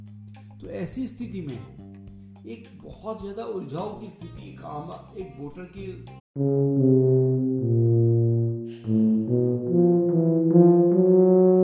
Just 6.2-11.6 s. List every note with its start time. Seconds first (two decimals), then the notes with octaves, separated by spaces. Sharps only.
6.36 C#3
6.78 C3
7.61 A#2
8.86 A2
9.27 B2
9.69 F3
10.11 E3
10.52 F3
10.93 F#3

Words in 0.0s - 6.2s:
तो ऐसी स्थिति में एक बहुत ज़्यादा उलझाव की स्थिति, एक आम, एक वोटर के